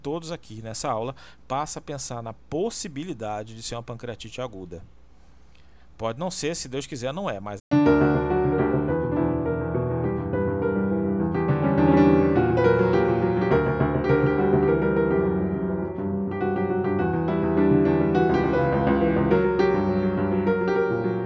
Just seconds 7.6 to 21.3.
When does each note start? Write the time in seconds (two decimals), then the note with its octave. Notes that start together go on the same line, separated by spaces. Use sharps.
7.71 D3 D4
7.86 D2 A#4
8.01 D2 F#4
8.15 D2 D4
8.30 F#3 F#4
8.44 D3
8.52 A#4
8.58 D2 G4
8.73 D2
8.88 E2 B4
9.03 B2
9.12 D4
9.16 E2 E4
9.31 E2
9.46 E2 A#4
9.60 E2
9.74 B2
9.90 E2
10.04 G3 G4
10.18 G2
10.33 G2 B4
10.47 G2
10.61 G2 A#4
10.76 G3
10.91 E3
11.05 G2
11.19 E2
11.34 E2 G4
11.48 D3 D4
11.62 G3 C#4
11.77 E2 D4
11.87 C#4
11.92 G3 D4
12.07 E2
12.21 E2
12.36 A#2 F#4
12.50 A#2
12.57 B4
12.64 F#3 A#4
12.79 F#3
12.93 A#2 G4
13.08 A#2
13.22 F#3
13.37 F#3 G4
13.51 D2 A#4
13.66 D2
13.80 D2
13.95 D2
14.04 G4
14.09 D3 A#4
14.23 D3 G4
14.38 G3 F#4
14.53 D2
14.63 G4
14.67 E3 A#4
14.81 G3 A#4
14.96 E3 A#4
15.10 F#2 G4
15.26 F#2
15.40 G3
15.54 F#2
15.69 E3
15.83 F#3
15.98 G2
16.12 G2
16.27 G2 G4
16.41 G2 F#4
16.56 F#3 G4
16.70 F#3 F#4
16.84 G2 G4
16.99 E2 F#4
17.13 E2
17.28 G3 E4
17.43 E2
17.57 G3 D4
17.71 D3
17.85 E2 D4
18.00 G3
18.15 E3 F#4
18.29 C#2 G4
18.44 C#2
18.53 C#3 B4
18.73 C#2
18.87 C#2
19.01 E3
19.16 C#2
19.31 F#3 A#4
19.44 F#3
19.59 F#3 G4
19.74 G2
19.89 F#3
20.03 F#3
20.17 G2
20.32 F#3
20.46 F#3 A#4
20.61 F#3
20.68 G4
20.75 F#3 A#4
20.90 A#2
21.04 F#3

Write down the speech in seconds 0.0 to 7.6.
todos aqui nessa aula passem a pensar na possibilidade de ser uma pancreatite aguda. Pode não ser, se Deus quiser, não é, mas